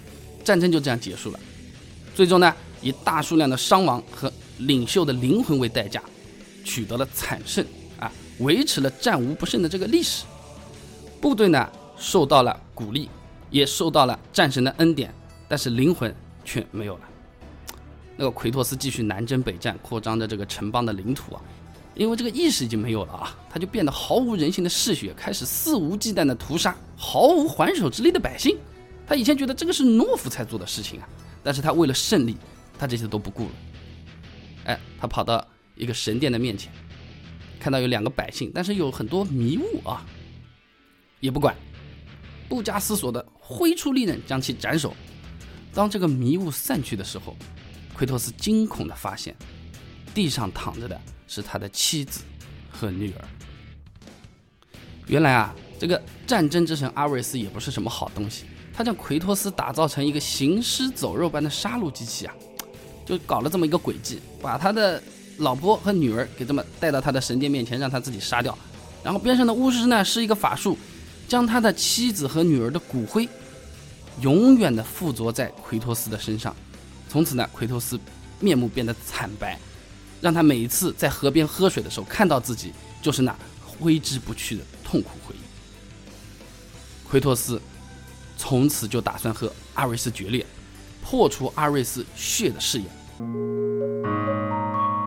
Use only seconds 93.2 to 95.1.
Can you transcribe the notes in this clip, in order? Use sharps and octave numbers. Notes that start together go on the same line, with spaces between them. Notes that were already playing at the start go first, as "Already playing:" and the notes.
Already playing: A#2
G#4
G#4
C#5
G#2 C#6
C#5
A#5
C#6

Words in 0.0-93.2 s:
战争就这样结束了。最终呢，以大数量的伤亡和领袖的灵魂为代价，取得了惨胜啊，维持了战无不胜的这个历史。部队呢受到了鼓励，也受到了战神的恩典，但是灵魂却没有了。那个奎托斯继续南征北战，扩张着这个城邦的领土啊。因为这个意识已经没有了啊，他就变得毫无人性的嗜血，开始肆无忌惮的屠杀毫无还手之力的百姓。他以前觉得这个是懦夫才做的事情啊，但是他为了胜利，他这些都不顾了。哎，他跑到一个神殿的面前，看到有两个百姓，但是有很多迷雾啊，也不管，不加思索的挥出利刃将其斩首。当这个迷雾散去的时候，奎托斯惊恐的发现，地上躺着的。是他的妻子和女儿。原来啊，这个战争之神阿瑞斯也不是什么好东西，他将奎托斯打造成一个行尸走肉般的杀戮机器啊，就搞了这么一个诡计，把他的老婆和女儿给这么带到他的神殿面前，让他自己杀掉。然后边上的巫师呢，施一个法术，将他的妻子和女儿的骨灰永远的附着在奎托斯的身上。从此呢，奎托斯面目变得惨白。让他每一次在河边喝水的时候，看到自己就是那挥之不去的痛苦回忆。奎托斯从此就打算和阿瑞斯决裂，破除阿瑞斯血的誓言。